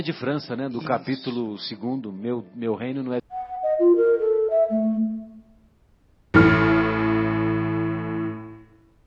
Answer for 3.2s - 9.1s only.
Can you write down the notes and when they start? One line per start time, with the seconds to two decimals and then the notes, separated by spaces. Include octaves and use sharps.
3.32 F#5
3.63 D#5
3.80 F4
3.96 A#4
4.19 A4
4.50 E5
4.70 A3
6.34 A1 A2 F6